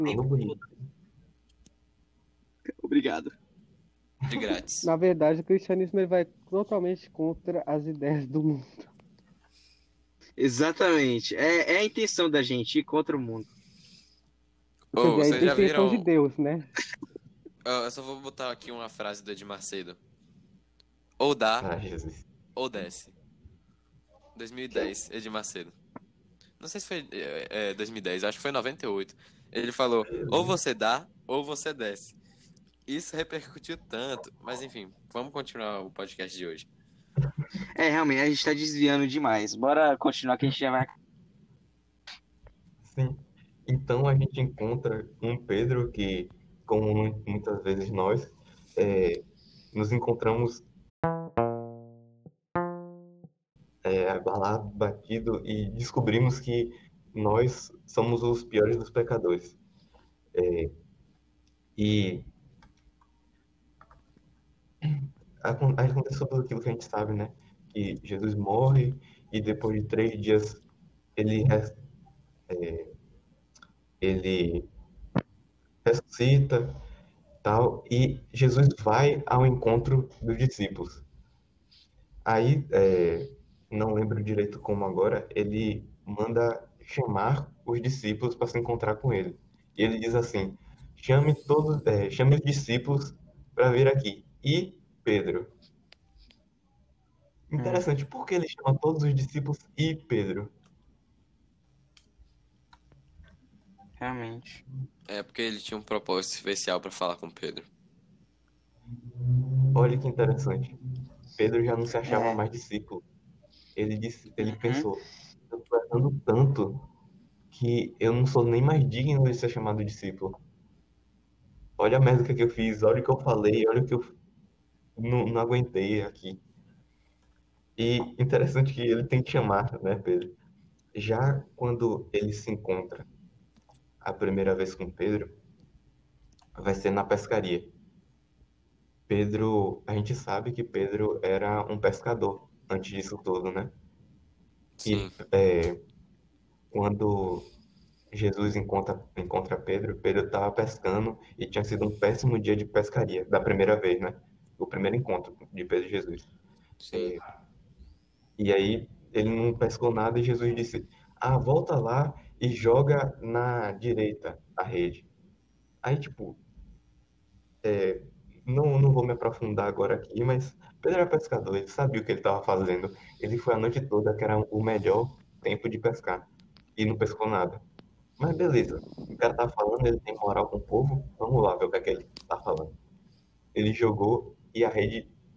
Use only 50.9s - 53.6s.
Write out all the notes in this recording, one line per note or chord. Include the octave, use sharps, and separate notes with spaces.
E3
A#2
F3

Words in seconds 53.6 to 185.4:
é, abalado, batido e descobrimos que nós somos os piores dos pecadores. É, e acon- aconteceu tudo aquilo que a gente sabe, né? Que Jesus morre e depois de três dias ele, é, ele ressuscita, tal, e Jesus vai ao encontro dos discípulos. Aí, é, não lembro direito como agora, ele manda chamar os discípulos para se encontrar com ele. E ele diz assim: chame todos, é, chame os discípulos para vir aqui. E Pedro. Interessante, por que ele chama todos os discípulos e Pedro? Realmente. É porque ele tinha um propósito especial pra falar com Pedro. Olha que interessante. Pedro já não se achava É. mais discípulo. Ele disse, ele Uhum. pensou, eu tô errando tanto que eu não sou nem mais digno de ser chamado discípulo. Olha a merda que eu fiz, olha o que eu falei, olha o que eu não, não aguentei aqui. E interessante que ele tem que chamar, né, Pedro? Já quando ele se encontra a primeira vez com Pedro, vai ser na pescaria. Pedro, a gente sabe que Pedro era um pescador antes disso tudo, né? Sim. É, quando Jesus encontra, encontra Pedro, Pedro estava pescando e tinha sido um péssimo dia de pescaria, da primeira vez, né? O primeiro encontro de Pedro e Jesus. Sim. E aí ele não pescou nada e Jesus disse: Ah, volta lá e joga na direita a rede. Aí, tipo, é, não, não vou me aprofundar agora aqui, mas Pedro era pescador, ele sabia o que ele estava fazendo. Ele foi a noite toda, que era o melhor tempo de pescar, e não pescou nada. Mas beleza, o cara tá falando, ele tem moral com o povo, vamos lá ver o que é que ele tá falando. Ele jogou e a rede